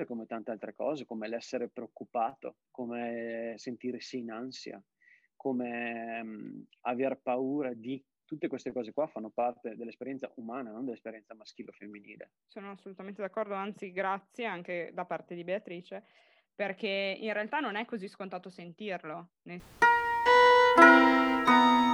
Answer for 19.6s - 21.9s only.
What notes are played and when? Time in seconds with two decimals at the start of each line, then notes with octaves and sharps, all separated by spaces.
19.82 A#4
20.27 B4
20.77 C4 E4 A#4
21.47 B3 A#5